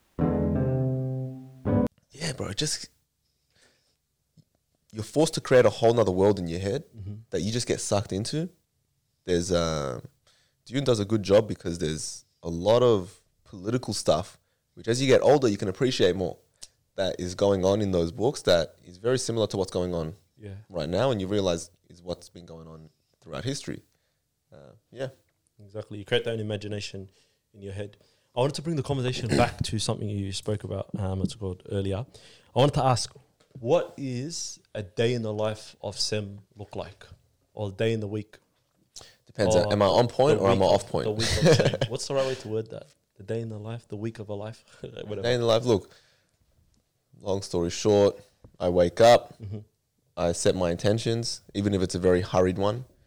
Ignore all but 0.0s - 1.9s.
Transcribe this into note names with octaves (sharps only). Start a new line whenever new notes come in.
E2 D3 G#3
C3
D1 G#2 D3 B3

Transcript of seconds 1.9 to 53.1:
Yeah, bro, just you're forced to create a whole nother world in your head that you just get sucked into. There's um Dune does a good job because there's a lot of political stuff, which as you get older you can appreciate more. That is going on in those books that is very similar to what's going on Yeah. right now, and you realize is what's been going on throughout history. Uh, yeah, Exactly. You create that own imagination in your head. I wanted to bring the conversation back to something you spoke about, um, it's called earlier. I wanted to ask, what is a day in the life of Sem look like? Or a day in the week? depends. Or am I on point or am I off point? The week. What's the right way to word that? The day in the life, the week of a life, whatever. Day in the life. Look, long story short, I wake up, Mm-hmm. I set my intentions, even if it's a very hurried one.